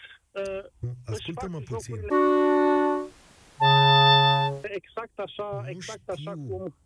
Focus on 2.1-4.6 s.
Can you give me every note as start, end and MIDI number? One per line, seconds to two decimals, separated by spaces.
2.11 3.03 62
2.11 3.03 66
3.60 4.58 49
3.60 4.47 81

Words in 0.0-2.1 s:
uh, Ascultă-mă puțin.